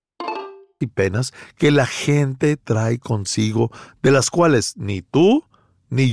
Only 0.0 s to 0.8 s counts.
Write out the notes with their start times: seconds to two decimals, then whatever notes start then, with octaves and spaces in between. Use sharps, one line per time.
0.20 F4
0.28 A5
0.35 G4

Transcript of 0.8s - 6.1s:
y penas que la gente trae consigo, de las cuales ni tú ni